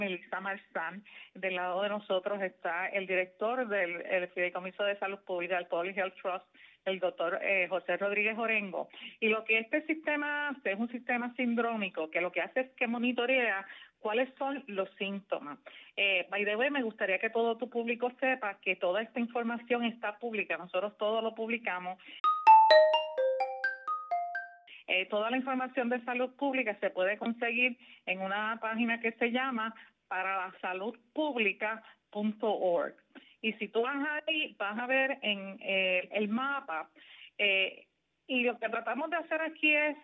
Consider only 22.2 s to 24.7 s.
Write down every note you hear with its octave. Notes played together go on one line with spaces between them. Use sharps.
D#6
A5
D#5
A#5
C5
G5
G6
D#6
F5
G6